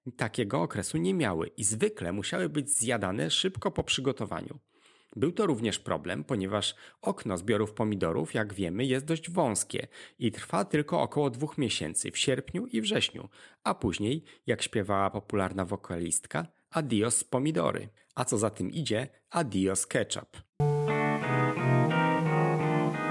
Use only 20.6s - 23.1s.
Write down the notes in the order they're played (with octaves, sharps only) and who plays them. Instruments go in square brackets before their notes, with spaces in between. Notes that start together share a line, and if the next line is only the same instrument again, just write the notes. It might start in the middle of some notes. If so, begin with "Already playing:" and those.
Already playing: [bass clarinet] D3
[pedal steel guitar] A3 D4 F#4
[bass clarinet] C3 [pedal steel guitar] E3 G#3 B3 D#4 G#4
[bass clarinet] C3 [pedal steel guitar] F3 A#3 D#4
[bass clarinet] D#3
[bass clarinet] E3 [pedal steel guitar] C4 D#4 G4 A#4
[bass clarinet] E3
[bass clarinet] D#3 [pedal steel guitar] F3 G#3 C#4 F#4
[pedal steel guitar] D3 F3 A3 D4
B3 D#4 G#4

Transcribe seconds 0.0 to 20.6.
takiego okresu nie miały i zwykle musiały być zjadane szybko po przygotowaniu. Był to również problem, ponieważ okno zbiorów pomidorów, jak wiemy, jest dość wąskie i trwa tylko około dwóch miesięcy w sierpniu i wrześniu, a później, jak śpiewała popularna wokalistka, adios pomidory, a co za tym idzie, adios ketchup.